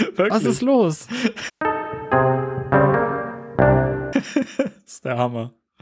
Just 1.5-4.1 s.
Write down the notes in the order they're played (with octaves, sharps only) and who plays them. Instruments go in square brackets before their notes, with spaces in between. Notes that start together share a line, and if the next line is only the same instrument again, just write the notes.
[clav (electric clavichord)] D#4 A4
C3 C4 G#4
C#3 G3 C4
A#3
C2 D4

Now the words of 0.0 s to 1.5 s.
Was ist los?